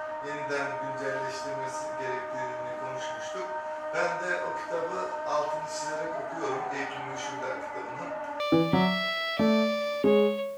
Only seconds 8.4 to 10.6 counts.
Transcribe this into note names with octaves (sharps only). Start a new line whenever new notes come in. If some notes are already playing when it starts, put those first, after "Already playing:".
Already playing: D5
E3
F#3 E5
A3 D5
G#3 C#5